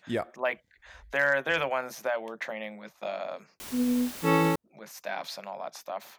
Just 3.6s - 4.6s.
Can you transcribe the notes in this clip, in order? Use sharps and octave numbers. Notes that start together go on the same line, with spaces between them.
B3
E3 C#4 A4